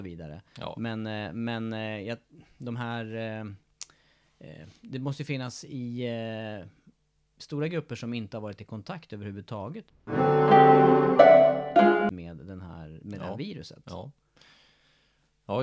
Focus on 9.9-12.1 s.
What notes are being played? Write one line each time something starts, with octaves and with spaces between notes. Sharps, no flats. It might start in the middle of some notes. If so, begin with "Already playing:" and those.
D3 F#3 C4
G#3 G4
D5 E5 F#5
G#3 F4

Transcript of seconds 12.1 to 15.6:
med, den här, med det här Ja. viruset. Ja, ja